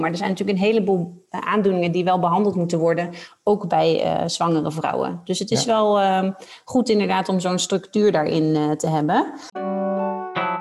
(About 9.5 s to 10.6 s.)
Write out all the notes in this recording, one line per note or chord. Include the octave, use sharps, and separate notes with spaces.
G3 C#4 F#4 D5
A4 A5
F3 F#3 E4 C5 G#5 A5